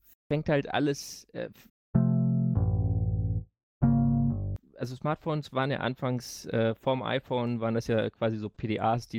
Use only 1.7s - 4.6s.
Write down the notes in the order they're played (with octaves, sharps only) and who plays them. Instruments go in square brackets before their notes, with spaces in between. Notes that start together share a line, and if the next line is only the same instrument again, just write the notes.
[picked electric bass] C3 F3 A3
A1 F#2
G#1 C#3 A#3
G1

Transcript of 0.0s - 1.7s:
fängt halt alles, äh,